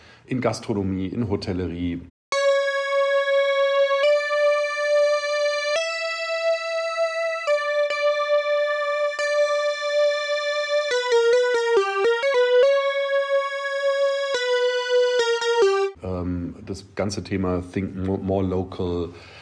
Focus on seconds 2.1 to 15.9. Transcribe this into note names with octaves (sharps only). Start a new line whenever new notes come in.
C#5
D5
E5
D5
D5
D5
B4
A#4
B4
A#4
G4
A#4
C#5
B4
C#5
B4
A#4
A#4
G4